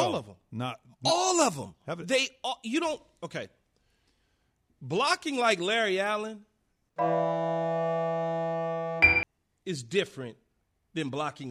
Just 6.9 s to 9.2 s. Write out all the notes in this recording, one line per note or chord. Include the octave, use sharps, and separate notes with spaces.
E3 D5 F5 B5
D7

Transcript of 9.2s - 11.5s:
is different than blocking